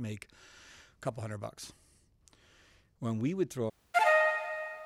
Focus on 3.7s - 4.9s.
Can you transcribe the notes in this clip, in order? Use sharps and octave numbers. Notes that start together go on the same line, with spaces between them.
F5
A5
D#5